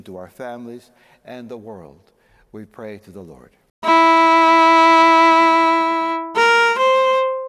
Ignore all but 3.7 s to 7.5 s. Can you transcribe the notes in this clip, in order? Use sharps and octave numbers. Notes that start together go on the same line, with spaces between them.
E4
A#4
C5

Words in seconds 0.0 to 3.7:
to our families and the world. We pray to the Lord.